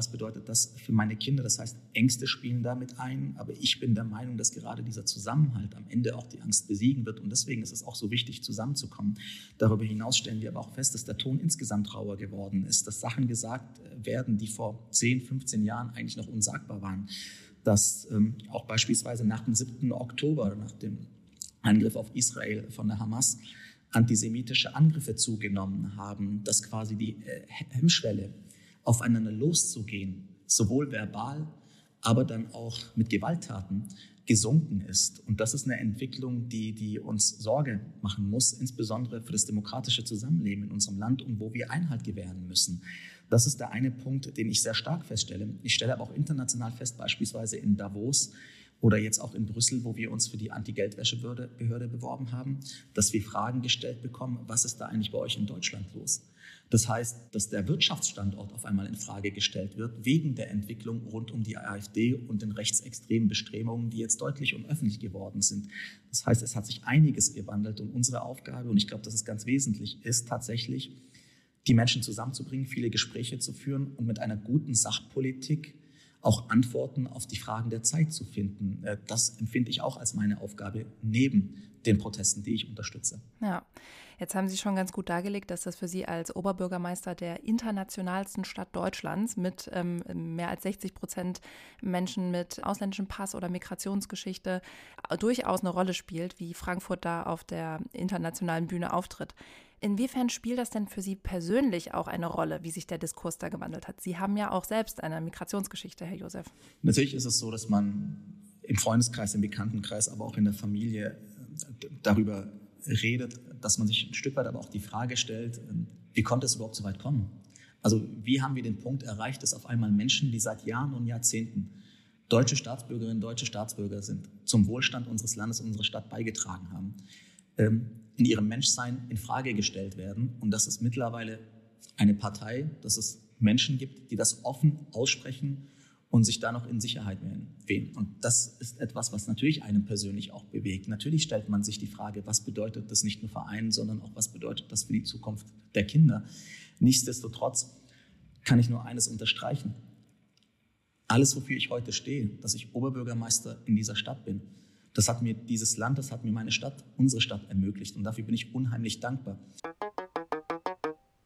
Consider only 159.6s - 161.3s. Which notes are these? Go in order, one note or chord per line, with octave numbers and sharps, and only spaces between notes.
E3
G#3
F#3
E3
D#3
E3
F#3
D#3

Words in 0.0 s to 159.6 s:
Was bedeutet das für meine Kinder? Das heißt, Ängste spielen damit ein. Aber ich bin der Meinung, dass gerade dieser Zusammenhalt am Ende auch die Angst besiegen wird. Und deswegen ist es auch so wichtig, zusammenzukommen. Darüber hinaus stellen wir aber auch fest, dass der Ton insgesamt rauer geworden ist, dass Sachen gesagt werden, die vor 10, 15 Jahren eigentlich noch unsagbar waren. Dass ähm, auch beispielsweise nach dem 7. Oktober, nach dem Angriff auf Israel von der Hamas, antisemitische Angriffe zugenommen haben, dass quasi die äh, Hemmschwelle aufeinander loszugehen, sowohl verbal, aber dann auch mit Gewalttaten gesunken ist. Und das ist eine Entwicklung, die, die uns Sorge machen muss, insbesondere für das demokratische Zusammenleben in unserem Land und wo wir Einhalt gewähren müssen. Das ist der eine Punkt, den ich sehr stark feststelle. Ich stelle aber auch international fest, beispielsweise in Davos, oder jetzt auch in Brüssel, wo wir uns für die Anti-Geldwäschebehörde beworben haben, dass wir Fragen gestellt bekommen, was ist da eigentlich bei euch in Deutschland los? Das heißt, dass der Wirtschaftsstandort auf einmal in Frage gestellt wird, wegen der Entwicklung rund um die AfD und den rechtsextremen Bestrebungen, die jetzt deutlich und öffentlich geworden sind. Das heißt, es hat sich einiges gewandelt und unsere Aufgabe, und ich glaube, dass es ganz wesentlich ist, tatsächlich, die Menschen zusammenzubringen, viele Gespräche zu führen und mit einer guten Sachpolitik auch Antworten auf die Fragen der Zeit zu finden. Äh, das empfinde ich auch als meine Aufgabe neben den Protesten, die ich unterstütze. Ja, jetzt haben Sie schon ganz gut dargelegt, dass das für Sie als Oberbürgermeister der internationalsten Stadt Deutschlands mit ähm, mehr als 60 Prozent Menschen mit ausländischem Pass oder Migrationsgeschichte durchaus eine Rolle spielt, wie Frankfurt da auf der internationalen Bühne auftritt. Inwiefern spielt das denn für Sie persönlich auch eine Rolle, wie sich der Diskurs da gewandelt hat? Sie haben ja auch selbst eine Migrationsgeschichte, Herr Josef. Natürlich ist es so, dass man im Freundeskreis, im Bekanntenkreis, aber auch in der Familie äh, darüber redet, dass man sich ein Stück weit aber auch die Frage stellt, äh, wie konnte es überhaupt so weit kommen? Also wie haben wir den Punkt erreicht, dass auf einmal Menschen, die seit Jahren und Jahrzehnten deutsche Staatsbürgerinnen, deutsche Staatsbürger sind, zum Wohlstand unseres Landes, unserer Stadt beigetragen haben, ähm, in ihrem Menschsein in Frage gestellt werden und dass es mittlerweile eine Partei, dass es Menschen gibt, die das offen aussprechen und sich da noch in Sicherheit wählen. Und das ist etwas, was natürlich einen persönlich auch bewegt. Natürlich stellt man sich die Frage, was bedeutet das nicht nur für einen, sondern auch was bedeutet das für die Zukunft der Kinder. Nichtsdestotrotz kann ich nur eines unterstreichen. Alles, wofür ich heute stehe, dass ich Oberbürgermeister in dieser Stadt bin, das hat mir dieses Land, das hat mir meine Stadt, unsere Stadt ermöglicht. Und dafür bin ich unheimlich dankbar.